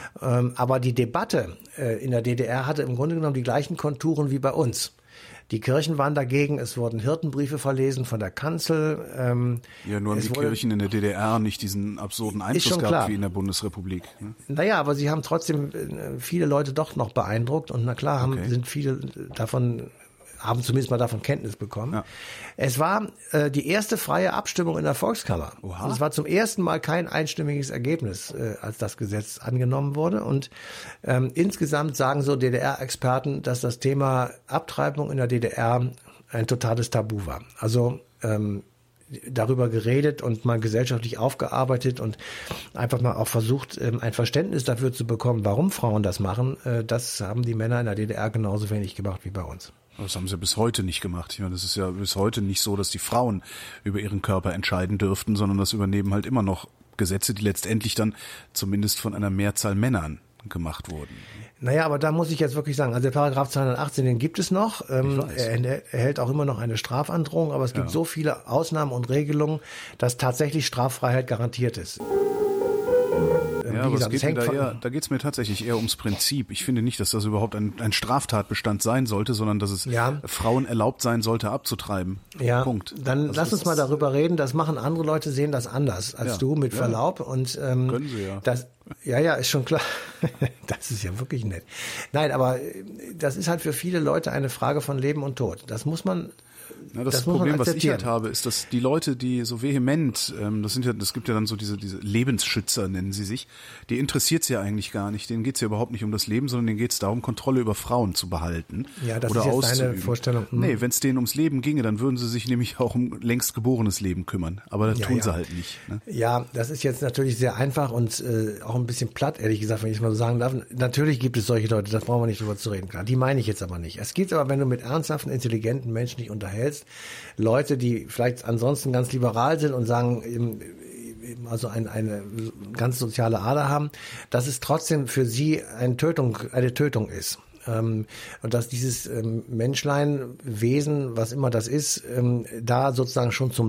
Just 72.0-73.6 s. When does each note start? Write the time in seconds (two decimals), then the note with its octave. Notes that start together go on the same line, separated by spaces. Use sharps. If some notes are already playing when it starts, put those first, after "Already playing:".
Already playing: A#1 A#2 G#4 A#4
72.10 G4
72.36 G#4
72.61 A#4
72.87 B4
73.12 E2 D#3 A#4
73.22 G#4
73.31 A#4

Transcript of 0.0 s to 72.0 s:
Ähm, aber die Debatte äh, in der DDR hatte im Grunde genommen die gleichen Konturen wie bei uns. Die Kirchen waren dagegen, es wurden Hirtenbriefe verlesen von der Kanzel. Ähm, ja, nur haben die wurde, Kirchen in der DDR nicht diesen absurden Einfluss gehabt klar. wie in der Bundesrepublik. Ne? Naja, aber sie haben trotzdem äh, viele Leute doch noch beeindruckt und na klar haben, okay. sind viele davon haben zumindest mal davon Kenntnis bekommen. Ja. Es war äh, die erste freie Abstimmung in der Volkskammer. Oha. Es war zum ersten Mal kein einstimmiges Ergebnis, äh, als das Gesetz angenommen wurde. Und ähm, insgesamt sagen so DDR-Experten, dass das Thema Abtreibung in der DDR ein totales Tabu war. Also ähm, darüber geredet und mal gesellschaftlich aufgearbeitet und einfach mal auch versucht, ähm, ein Verständnis dafür zu bekommen, warum Frauen das machen. Äh, das haben die Männer in der DDR genauso wenig gemacht wie bei uns. Das haben sie bis heute nicht gemacht. Ich meine, das ist ja bis heute nicht so, dass die Frauen über ihren Körper entscheiden dürften, sondern das übernehmen halt immer noch Gesetze, die letztendlich dann zumindest von einer Mehrzahl Männern gemacht wurden. Naja, aber da muss ich jetzt wirklich sagen, also der Paragraph 218, den gibt es noch. Ähm, er erhält auch immer noch eine Strafandrohung, aber es gibt ja. so viele Ausnahmen und Regelungen, dass tatsächlich Straffreiheit garantiert ist.